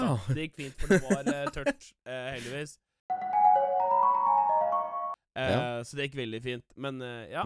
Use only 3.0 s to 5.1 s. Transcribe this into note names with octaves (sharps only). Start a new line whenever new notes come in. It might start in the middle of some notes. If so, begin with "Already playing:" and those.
F#5
F#5
G#5
F#5
C#5
A#5
B5
C#6
A#5
G#5
A#5
D#5
F5
C#6